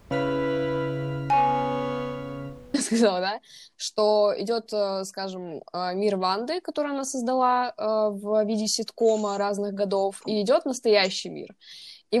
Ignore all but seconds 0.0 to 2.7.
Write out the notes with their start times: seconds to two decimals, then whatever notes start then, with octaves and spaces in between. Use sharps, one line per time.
0.11 C#3 E4 B4 F6 B6
1.30 B3 C#5 G#5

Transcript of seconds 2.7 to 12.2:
я сказала, да? Что идет, скажем, мир Ванды, который она создала в виде ситкома разных годов, и идет настоящий мир. И